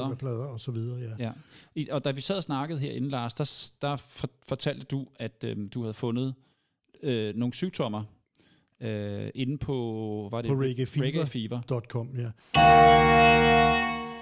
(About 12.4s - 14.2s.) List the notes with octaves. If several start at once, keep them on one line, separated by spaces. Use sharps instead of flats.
C#2 D#3 A#3 F#4 F5 G5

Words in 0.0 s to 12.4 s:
Køb af plader og så videre, ja. ja. I, og da vi sad og snakkede herinde, Lars, der, der fortalte du, at øh, du havde fundet øh, nogle syvtommer øh, inde på, var det på reggaefever.com, ja.